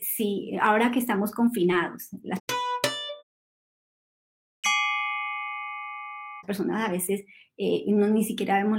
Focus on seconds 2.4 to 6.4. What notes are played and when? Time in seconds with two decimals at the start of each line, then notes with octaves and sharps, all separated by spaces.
2.49 B4
2.84 D5
4.64 G#5 D6 C7 C#7 D#7 F#7